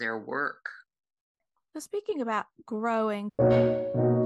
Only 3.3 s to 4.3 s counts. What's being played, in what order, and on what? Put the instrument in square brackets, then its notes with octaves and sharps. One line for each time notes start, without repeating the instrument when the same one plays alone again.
[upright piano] B2 A#3 D#4 F#4 [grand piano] C#5
[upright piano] B2 A#3 D#4 F#4